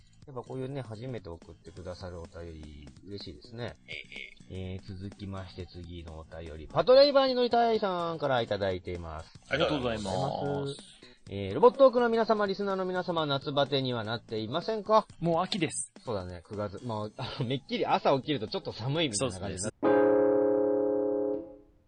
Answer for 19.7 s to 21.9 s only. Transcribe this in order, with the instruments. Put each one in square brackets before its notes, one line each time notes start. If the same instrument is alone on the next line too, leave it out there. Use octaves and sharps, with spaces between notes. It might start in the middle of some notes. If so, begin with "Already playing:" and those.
[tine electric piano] D4 E4 G#4 C5 C#5